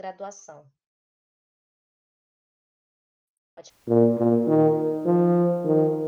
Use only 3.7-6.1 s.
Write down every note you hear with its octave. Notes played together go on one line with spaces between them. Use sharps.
A#2
A#2
D#3
F3
D#3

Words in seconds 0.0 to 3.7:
graduação? Pode